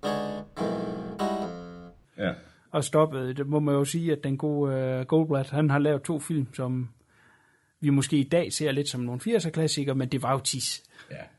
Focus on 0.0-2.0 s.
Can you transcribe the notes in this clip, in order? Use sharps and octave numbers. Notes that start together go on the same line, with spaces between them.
C#2 D3 D4 D#4 G#4 C#5
B1 F2 G#2 D#3 E3
G3 G#3 D#4 E4 F#4
F2